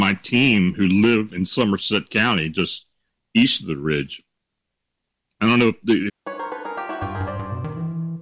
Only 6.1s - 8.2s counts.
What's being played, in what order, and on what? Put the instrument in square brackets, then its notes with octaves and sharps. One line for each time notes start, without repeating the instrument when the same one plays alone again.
[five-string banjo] B4 C#5
A#4 C5
A4 B4
G#4 A#4
F4 G4
E4 F#4
[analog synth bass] G2 [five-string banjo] F4 G4
[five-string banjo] G#4 A#4
[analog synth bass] G2
[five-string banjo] C5 D5
[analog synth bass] G2
B2
D#3
E3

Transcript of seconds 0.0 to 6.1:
my team who live in Somerset County, just east of the ridge. I don't know if the,